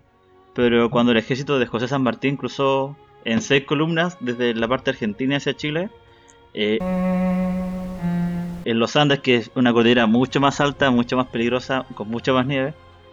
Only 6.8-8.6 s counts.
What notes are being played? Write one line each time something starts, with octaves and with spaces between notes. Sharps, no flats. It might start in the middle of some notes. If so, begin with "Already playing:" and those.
Already playing: F#3
F3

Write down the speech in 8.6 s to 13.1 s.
en los Andes, que es una cordillera mucho más alta, mucho más peligrosa, con mucha más nieve.